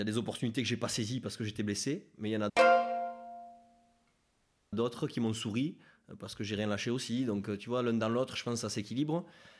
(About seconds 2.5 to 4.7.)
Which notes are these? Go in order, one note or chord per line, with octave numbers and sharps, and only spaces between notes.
A#3 C5 F5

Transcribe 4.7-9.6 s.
d'autres qui m'ont souri euh, parce que j'ai rien lâché aussi. Donc, tu vois, l'un dans l'autre, je pense que ça s'équilibre.